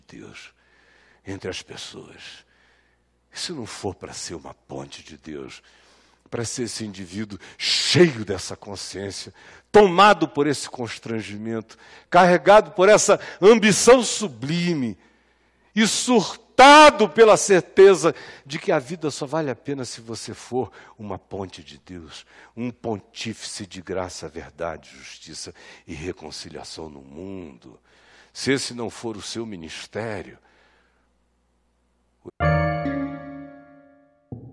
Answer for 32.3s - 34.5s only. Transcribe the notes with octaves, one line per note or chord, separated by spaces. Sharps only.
E2 D#3 C#5 D5 F5 C#7
C#4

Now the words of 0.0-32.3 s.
Deus entre as pessoas. Se não for para ser uma ponte de Deus, para ser esse indivíduo cheio dessa consciência, tomado por esse constrangimento, carregado por essa ambição sublime e surtado pela certeza de que a vida só vale a pena se você for uma ponte de Deus, um pontífice de graça, verdade, justiça e reconciliação no mundo. Se esse não for o seu ministério, o